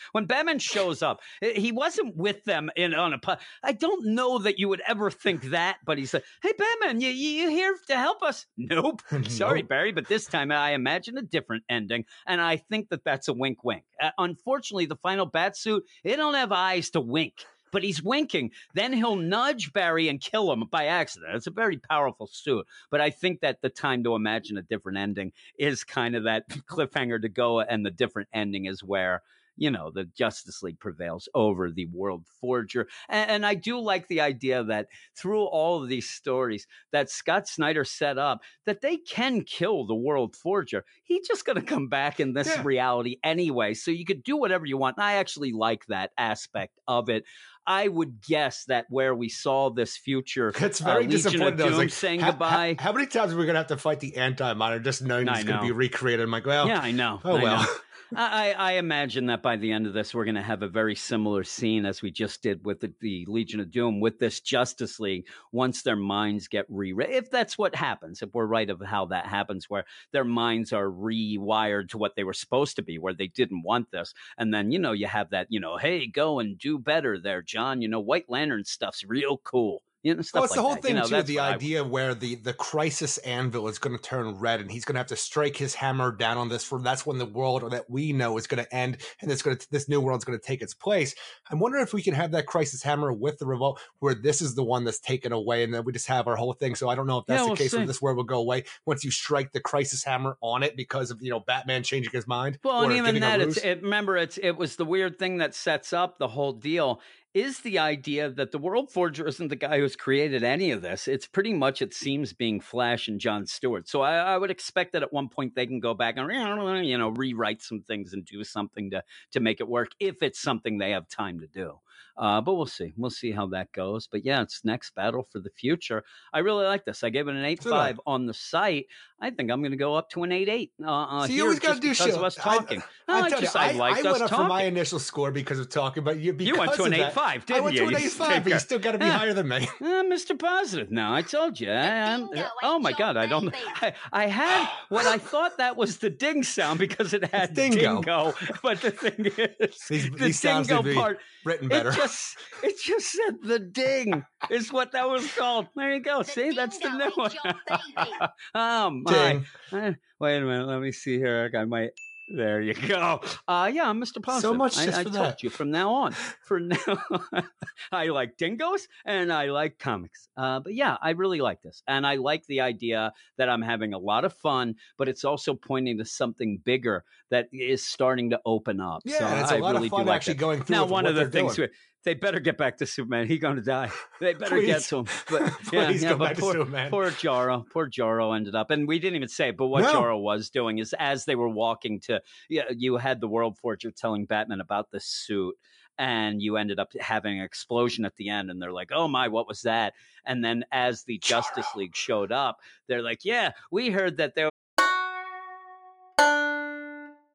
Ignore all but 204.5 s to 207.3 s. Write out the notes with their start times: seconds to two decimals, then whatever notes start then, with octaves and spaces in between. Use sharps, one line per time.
204.78 F#4
206.19 D4